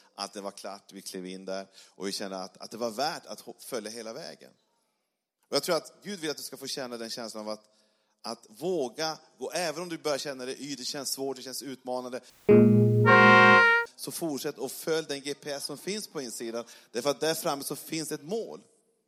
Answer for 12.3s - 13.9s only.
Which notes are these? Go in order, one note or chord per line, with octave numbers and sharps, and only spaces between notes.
A#2 G#3
F#4 A#4 C5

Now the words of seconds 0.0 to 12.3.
Att det var klart, vi klev in där och vi kände att, att det var värt att följa hela vägen. Och jag tror att Gud vill att du ska få känna den känslan av att, att våga gå, även om du börjar känna det y, det känns svårt, det känns utmanande,